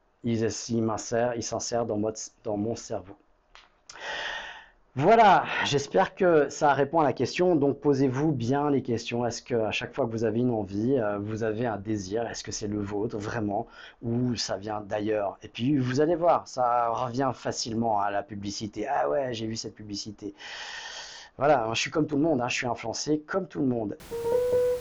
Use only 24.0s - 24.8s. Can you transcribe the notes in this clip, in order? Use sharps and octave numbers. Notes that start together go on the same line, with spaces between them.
A#4
A#4
B4
B4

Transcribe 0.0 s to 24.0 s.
il, il s'insère dans, dans mon cerveau. Voilà, j'espère que ça répond à la question. Donc posez-vous bien les questions. Est-ce que à chaque fois que vous avez une envie, euh, vous avez un désir, est-ce que c'est le vôtre vraiment ou ça vient d'ailleurs? Et puis vous allez voir, ça revient facilement à la publicité. Ah ouais, j'ai vu cette publicité. Voilà, je suis comme tout le monde, hein, je suis influencé comme tout le monde.